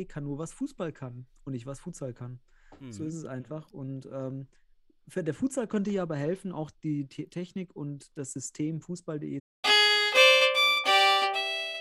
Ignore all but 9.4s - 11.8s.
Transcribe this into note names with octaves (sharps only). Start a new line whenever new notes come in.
G#4
C5 D5
D6
G4 D5
E5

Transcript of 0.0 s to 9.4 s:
kann nur, was Fußball kann und nicht, was Futsal kann. So Mhm. ist es einfach. Und ähm, für, der Futsal könnte hier aber helfen, auch die Te Technik und das System Fußball.de